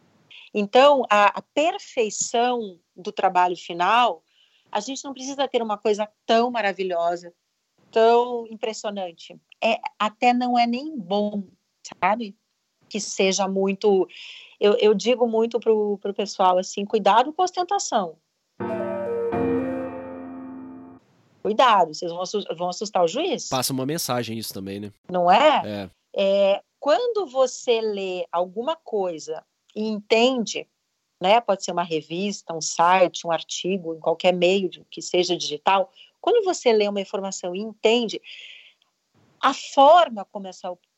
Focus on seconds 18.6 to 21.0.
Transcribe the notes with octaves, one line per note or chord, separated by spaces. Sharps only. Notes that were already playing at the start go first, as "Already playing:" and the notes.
Already playing: G2 A#2
E5
D5
A#4
F2 A2 A#4
C5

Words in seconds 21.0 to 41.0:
Cuidado, vocês vão assustar, vão assustar o juiz. Passa uma mensagem isso também, né? Não é? é? é quando você lê alguma coisa e entende, né? Pode ser uma revista, um site, um artigo, em qualquer meio que seja digital. Quando você lê uma informação e entende, a forma como essa